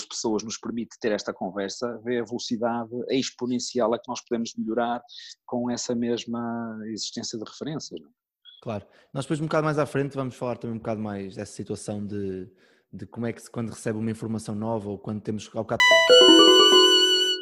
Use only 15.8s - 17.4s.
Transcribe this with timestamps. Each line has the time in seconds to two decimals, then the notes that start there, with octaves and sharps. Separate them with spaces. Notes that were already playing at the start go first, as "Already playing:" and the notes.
Already playing: B5
15.91 E5
16.10 B4 F#6
16.21 F#4
16.28 E4
16.39 G#4
16.47 F#4
16.59 G#4
16.72 F#4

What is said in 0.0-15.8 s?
pessoas nos permite ter esta conversa, vê a velocidade a exponencial a que nós podemos melhorar com essa mesma existência de referências. Não? É? Claro, nós depois um bocado mais à frente vamos falar também um bocado mais dessa situação de de como é que se, quando recebe uma informação nova ou quando temos, ao bocado